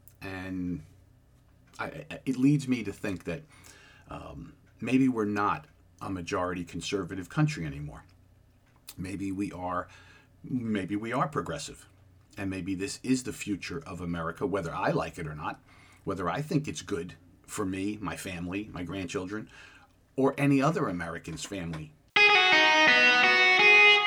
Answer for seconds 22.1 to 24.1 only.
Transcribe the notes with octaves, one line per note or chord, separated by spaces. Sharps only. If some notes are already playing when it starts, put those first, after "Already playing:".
G#4
G#4
F#4
D#4
B3
F#4
G#4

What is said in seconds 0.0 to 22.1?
and I, it leads me to think that um, maybe we're not a majority conservative country anymore. Maybe we are, maybe we are progressive, and maybe this is the future of America, whether I like it or not, whether I think it's good for me, my family, my grandchildren, or any other American's family